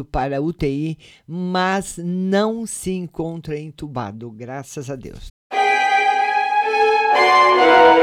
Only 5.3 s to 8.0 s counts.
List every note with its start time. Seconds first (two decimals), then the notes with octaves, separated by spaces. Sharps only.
5.51 G#4 G5 B6
6.18 G#5
6.64 A4 G#5
7.10 F#4 D5 C6
7.56 E4 A#4 B4 F5 F#5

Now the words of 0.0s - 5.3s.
para UTI, mas não se encontra entubado, graças a Deus,